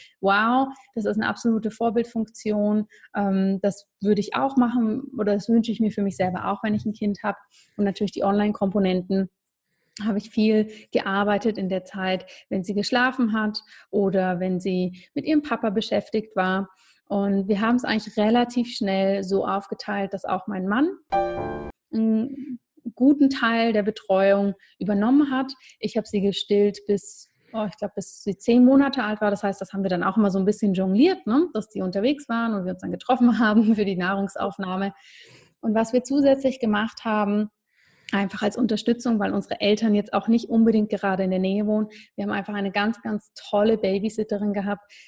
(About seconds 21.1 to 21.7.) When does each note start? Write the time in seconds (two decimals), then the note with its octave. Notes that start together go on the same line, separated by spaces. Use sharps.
21.12 F3 D5 G5
21.37 D2